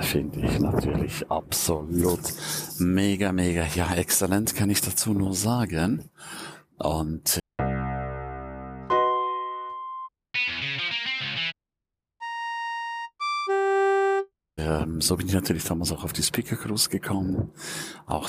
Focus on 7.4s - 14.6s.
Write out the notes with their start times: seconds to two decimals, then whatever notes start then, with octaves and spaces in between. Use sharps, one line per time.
7.59 C2
8.90 F#4 B4 D#5 C6
10.36 B3
10.48 E2
10.62 C#3
10.79 F3
10.91 A#3
11.07 C4
11.22 C#2
11.37 E3
12.21 A#5
13.20 D6
13.48 G4